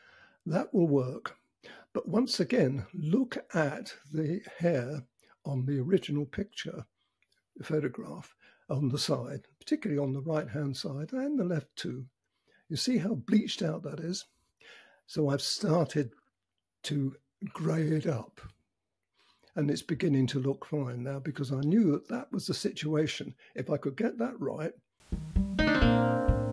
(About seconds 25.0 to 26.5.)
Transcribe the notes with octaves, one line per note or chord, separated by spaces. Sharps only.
D#3
G3
A3 D#4
D4
C4
A#2 A#3
A2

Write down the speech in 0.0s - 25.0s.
that will work. But once again, look at the hair on the original picture, the photograph on the side, particularly on the right hand side and the left too. You see how bleached out that is? So I've started to grey it up. And it's beginning to look fine now because I knew that that was the situation. If I could get that right,